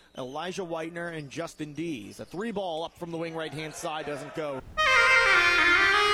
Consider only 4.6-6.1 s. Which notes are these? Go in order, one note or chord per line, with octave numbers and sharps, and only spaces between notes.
D#5
C5
A#4
C5
A#4
G4
F4
D#4
F4
G4
G#4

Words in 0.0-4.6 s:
Elijah Whitener, and Justin Dees. A three ball up from the wing right hand side doesn't go.